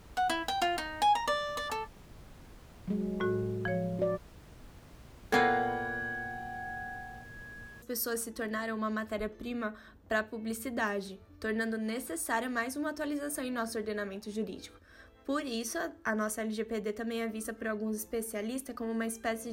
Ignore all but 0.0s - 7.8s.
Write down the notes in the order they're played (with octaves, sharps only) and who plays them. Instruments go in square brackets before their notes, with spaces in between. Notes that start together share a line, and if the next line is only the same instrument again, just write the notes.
[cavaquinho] F#5
E4
G5
F4
D#4
G#5
A#5
D5
D5
A4
[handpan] F#3 G#3
[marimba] A2 F#4
F3 C#5
[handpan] F#4 D5
[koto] A#2 A#3 B4 [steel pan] B3 A4 [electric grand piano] F#5 G5 [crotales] G#6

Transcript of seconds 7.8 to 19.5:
pessoas se tornaram uma matéria-prima para a publicidade, tornando necessária mais uma atualização em nosso ordenamento jurídico. Por isso, a nossa LGPD também é vista por alguns especialistas como uma espécie